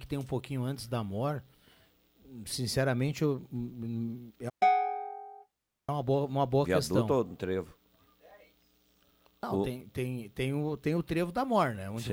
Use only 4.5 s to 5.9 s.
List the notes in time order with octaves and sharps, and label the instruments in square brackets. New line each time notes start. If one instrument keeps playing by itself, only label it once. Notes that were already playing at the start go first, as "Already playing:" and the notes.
[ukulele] G#4 F#5 G5